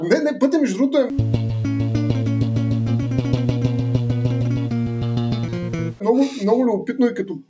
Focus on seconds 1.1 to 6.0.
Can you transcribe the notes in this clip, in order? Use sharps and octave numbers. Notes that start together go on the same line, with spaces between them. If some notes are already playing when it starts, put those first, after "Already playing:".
Already playing: C#4
A2
A2
A2
A2 C#4
A2
A2 D4
A2
C4
A2 C#4
A2
A2 C#4
A2
A#2 C4
A#2 C#4
C4
A#2
C#4
A#2 C4
A#2 C#4
A#2 C4
A#2
A#2
A#2 B3
A#2
C4
A#2 C4
C#4
A#2
A#2 A#3
A#2
A#2
A#2
A#2 A3
E3
A#2 F3
A#2
E3
A#2